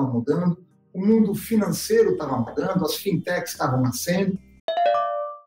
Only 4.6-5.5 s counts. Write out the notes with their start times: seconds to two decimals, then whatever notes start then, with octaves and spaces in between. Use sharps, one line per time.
4.68 E5
4.77 F5
4.86 D5
4.94 D6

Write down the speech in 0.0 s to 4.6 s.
mudando, o mundo financeiro estava mudando, as fintechs estavam nascendo.